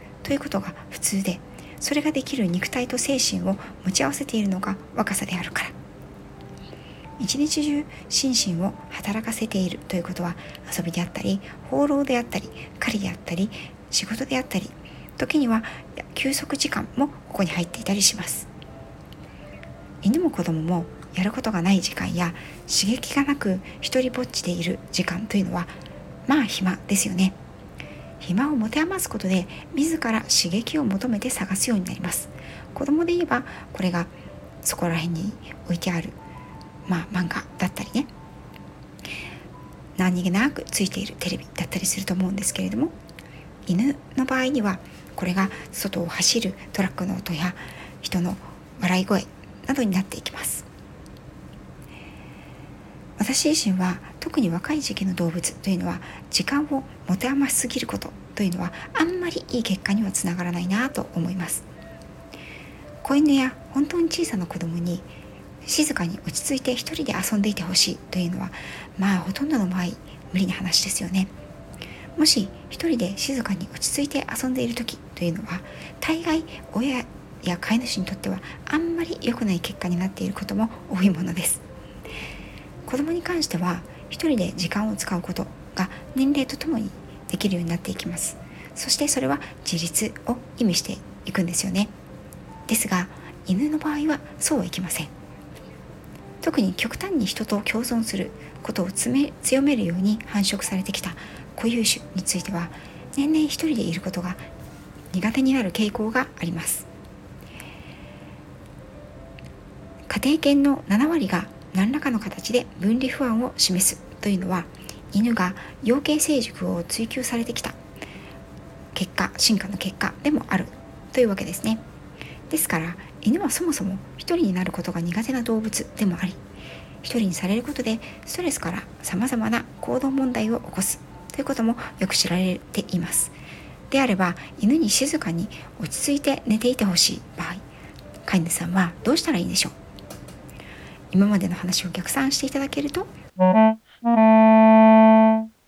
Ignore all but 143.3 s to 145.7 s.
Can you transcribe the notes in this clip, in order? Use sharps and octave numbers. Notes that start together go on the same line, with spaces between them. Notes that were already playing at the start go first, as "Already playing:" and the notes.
F#3
A3
A#3
A3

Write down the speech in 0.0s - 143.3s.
ということが普通でそれができる肉体と精神を持ち合わせているのが若さであるから。一日中心身を働かせているということは遊びであったり放浪であったり狩りであったり仕事であったり時には休息時間もここに入っていたりします。犬も子供もやることがない時間や刺激がなく一りぼっちでいる時間というのはまあ暇ですよね。暇を持て余すことで自ら刺激を求めて探すようになります。子供で言えばこれがそこら辺に置いてあるまあ漫画だったりね。何気なくついているテレビだったりすると思うんですけれども犬の場合にはこれが外を走るトラックの音や人の笑い声などになっていきます。私自身は特に若い時期の動物というのは時間を持て余しすぎることというのはあんまりいい結果にはつながらないなと思います。子犬や本当に小さな子供に静かに落ち着いて一人で遊んでいてほしいというのはまあほとんどの場合無理な話ですよね。もし一人で静かに落ち着いて遊んでいる時というのは大概親や飼い主にとってはあんまり良くない結果になっていることも多いものです。子供に関しては一人で時間を使うことが年齢とともにできるようになっていきます。そしてそれは自立を意味していくんですよね。ですが犬の場合はそうはいきません。特に極端に人と共存することを強めるように繁殖されてきた固有種については年々一人でいることが苦手になる傾向があります。家庭犬の7割が何らかの形で分離不安を示すというのは 犬が養鶏成熟を追求されてきた結果進化の結果でもあるというわけですね。ですから犬はそもそも一人になることが苦手な動物でもあり一人にされることでストレスからさまざまな行動問題を起こす。ということもよく知られています。であれば犬に静かに落ち着いて寝ていてほしい場合飼い主さんはどうしたらいいでしょう？今までの話を逆算していただけると